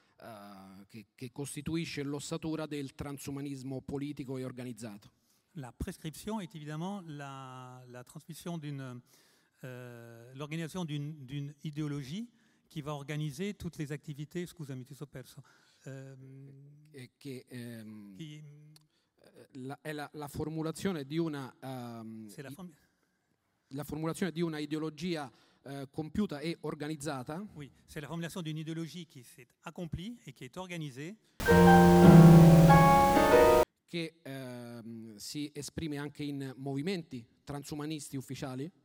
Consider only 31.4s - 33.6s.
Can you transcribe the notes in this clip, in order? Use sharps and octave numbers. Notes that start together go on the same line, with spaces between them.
F2 A#4 G6
G5
D2 E3 G3 C#4
F5 G#5 C#6
D4 D#4 A4
F4 F#4 A#4 B4 D#5